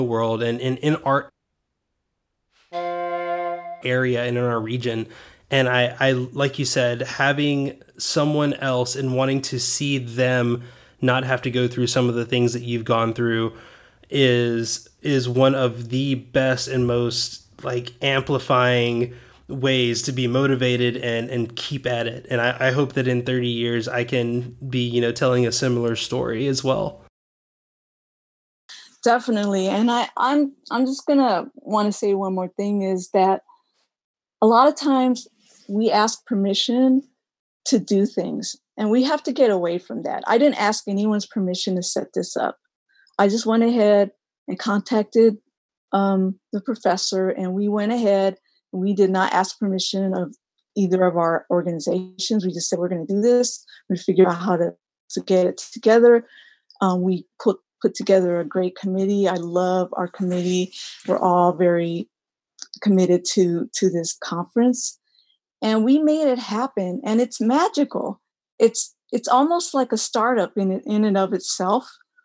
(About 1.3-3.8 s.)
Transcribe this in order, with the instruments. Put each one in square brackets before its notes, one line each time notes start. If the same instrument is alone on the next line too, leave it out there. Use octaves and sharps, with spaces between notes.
[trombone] F3 [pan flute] F5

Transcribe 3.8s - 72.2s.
area and in our region. And I, I, like you said, having someone else and wanting to see them not have to go through some of the things that you've gone through is is one of the best and most like amplifying ways to be motivated and and keep at it. And I, I hope that in 30 years I can be, you know, telling a similar story as well definitely. And i i'm i'm just gonna want to say one more thing is that a lot of times we ask permission to do things and we have to get away from that. I didn't ask anyone's permission to set this up. I just went ahead and contacted um, the professor and we went ahead. We did not ask permission of either of our organizations. We just said we're going to do this. We figure out how to, to get it together. Um, we put put together a great committee. I love our committee. We're all very committed to to this conference and we made it happen and it's magical. It's it's almost like a startup in in and of itself